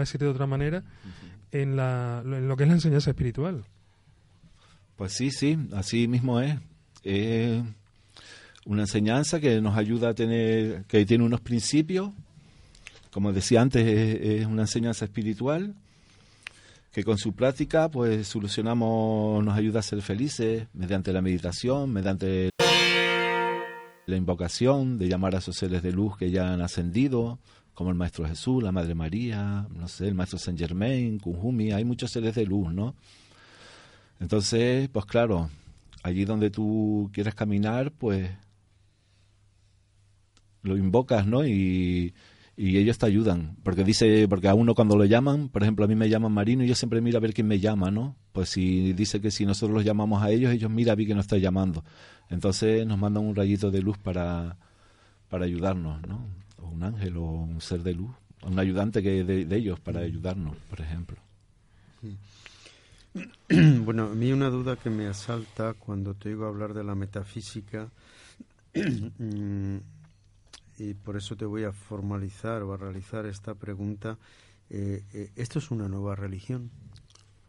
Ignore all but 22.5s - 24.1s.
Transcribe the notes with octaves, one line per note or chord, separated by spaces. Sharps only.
F3 A#3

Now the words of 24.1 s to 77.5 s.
la invocación de llamar a esos seres de luz que ya han ascendido, como el Maestro Jesús, la Madre María, no sé, el Maestro Saint Germain, Kunjumi, hay muchos seres de luz, ¿no? Entonces, pues claro, allí donde tú quieres caminar, pues lo invocas, ¿no? Y, y ellos te ayudan, porque dice, porque a uno cuando lo llaman, por ejemplo, a mí me llaman Marino y yo siempre miro a ver quién me llama, ¿no? Pues si dice que si nosotros los llamamos a ellos, ellos mira a mí que nos está llamando. Entonces nos mandan un rayito de luz para, para ayudarnos, ¿no? O un ángel o un ser de luz, un ayudante que de, de ellos para ayudarnos, por ejemplo. Bueno, a mí una duda que me asalta cuando te oigo hablar de la metafísica, mm, y por eso te voy a formalizar o a realizar esta pregunta, eh, eh, ¿esto es una nueva religión?